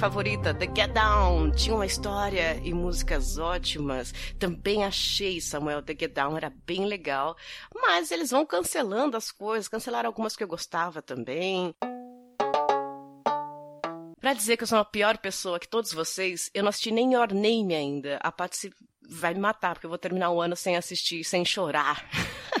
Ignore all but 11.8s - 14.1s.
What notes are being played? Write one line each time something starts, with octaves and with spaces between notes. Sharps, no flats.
B3
C#3 C#4
D3 D4
C#3 C#4
D3 D4
E3